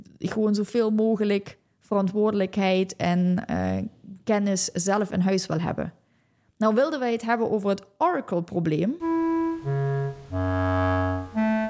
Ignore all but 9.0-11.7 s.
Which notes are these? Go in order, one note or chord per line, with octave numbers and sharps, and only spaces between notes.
E4
C#3
F#2
A3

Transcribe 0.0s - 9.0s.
gewoon zoveel mogelijk verantwoordelijkheid en uh, kennis zelf in huis wil hebben. Nou wilden wij het hebben over het Oracle-probleem.